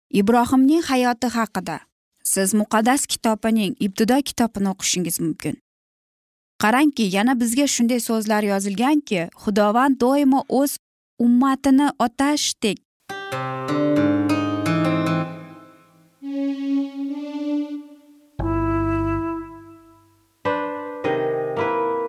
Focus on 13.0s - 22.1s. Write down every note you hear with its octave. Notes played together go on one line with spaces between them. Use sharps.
G4
C3
D3
G#2
D#4
E3
C4
E3
C#4
D4
G1 E4
D4 B4 C5
C3 D#3 G#4 D#5
A#3 E4 B4